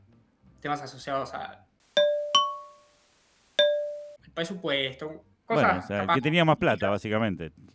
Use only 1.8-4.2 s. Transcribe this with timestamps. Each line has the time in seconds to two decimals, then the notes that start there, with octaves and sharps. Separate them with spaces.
1.97 D5
2.35 C#6
3.59 D5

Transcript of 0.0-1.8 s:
temas asociados al